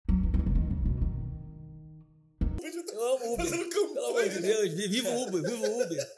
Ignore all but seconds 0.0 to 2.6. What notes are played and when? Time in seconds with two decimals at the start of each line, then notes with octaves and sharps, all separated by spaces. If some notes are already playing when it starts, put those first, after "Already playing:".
0.09 F#3
0.23 E3
0.34 F#3
0.39 E3
0.46 C#3
0.55 D#3
0.70 C#3
0.85 B2
1.01 D#3
2.41 D#3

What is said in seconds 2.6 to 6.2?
Uber, já tá Eu amo Uber. fazendo campanha, Pelo amor de né? Deus, viva o Uber, viva o Uber.